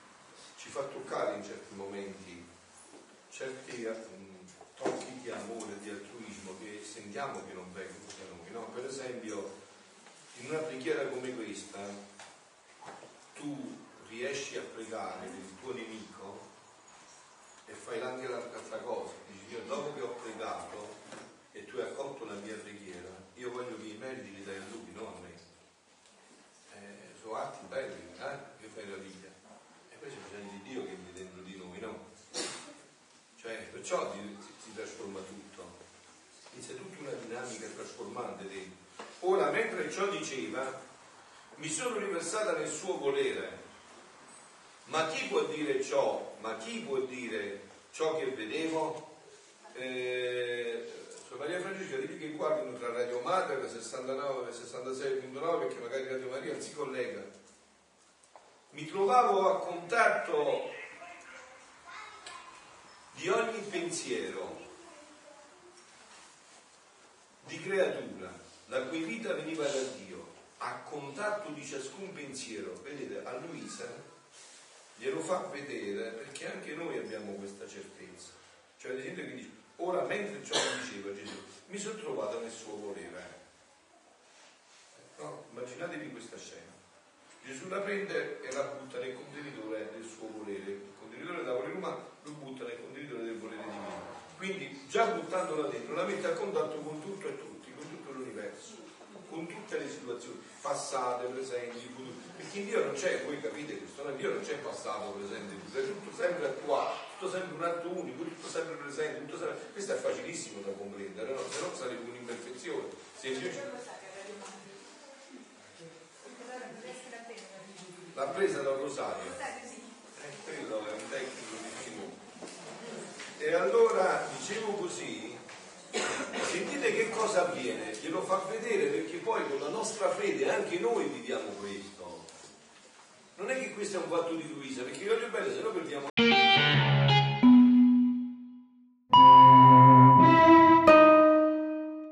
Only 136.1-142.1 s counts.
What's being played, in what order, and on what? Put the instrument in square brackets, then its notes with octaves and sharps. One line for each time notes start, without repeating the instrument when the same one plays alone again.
[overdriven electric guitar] A#3
G4
D3
C#2
G#4
[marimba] B3
[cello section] C3 [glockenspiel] B5
[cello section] E4
[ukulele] D#4 D#5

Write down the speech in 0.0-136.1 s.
ci fa toccare in certi momenti certi um, tocchi di amore, di altruismo che sentiamo che non vengono da noi. No? Per esempio, in una preghiera come questa, tu riesci a pregare per il tuo nemico e fai anche l'altra cosa. Dici, io dopo che ho pregato e tu hai accolto la mia preghiera, io voglio che i meriti li dai a lui, non a me. Eh, sono atti belli, eh? Che meraviglia. E poi c'è bisogno di Dio che vive dentro di noi, no? Cioè, perciò si, si trasforma tutto. Inizia tutta una dinamica trasformante dentro. Ora, mentre ciò diceva, mi sono riversata nel suo volere. Ma chi può dire ciò? Ma chi può dire ciò che vedevo? Eh, Maria Francesca, digli che guardino tra Radio Mater 69 e 66.9 perché magari Radio Maria si collega. Mi trovavo a contatto di ogni pensiero di creatura la cui vita veniva da Dio a contatto di ciascun pensiero vedete a Luisa glielo fa vedere perché anche noi abbiamo questa certezza cioè ad esempio che dice ora mentre ciò diceva Gesù mi sono trovato nel suo volere no? immaginatevi questa scena Gesù la prende e la butta nel contenitore del suo volere, il contenitore della volere umano lo butta nel contenitore del volere divino. Quindi già buttandola dentro la mette a contatto con tutto e tutti, con tutto l'universo. Con tutte le situazioni, passate, presenti, future, perché in Dio non c'è, voi capite questo, in Dio non c'è passato, presente, è tutto sempre attuale, tutto sempre un atto unico, tutto sempre presente, tutto sempre... questo è facilissimo da comprendere, no? se no sarebbe un'imperfezione. Se Dio ci... L'ha presa dal rosario. Eh, quello è un tecnico di Simone. E allora dicevo così, Sentite che cosa avviene, glielo fa vedere perché poi con la nostra fede anche noi viviamo questo. Non è che questo è un fatto di Luisa, perché voglio bene, se no perdiamo